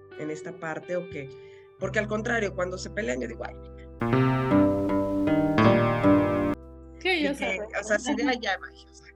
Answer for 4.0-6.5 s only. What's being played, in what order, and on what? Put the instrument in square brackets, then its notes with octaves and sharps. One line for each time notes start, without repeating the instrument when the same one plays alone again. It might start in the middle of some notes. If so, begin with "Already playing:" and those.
[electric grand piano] A#2
[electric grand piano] C3 [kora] A#3
[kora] G2
G2
D#3
[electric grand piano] A2
[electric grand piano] A#2 [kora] G3
[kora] G2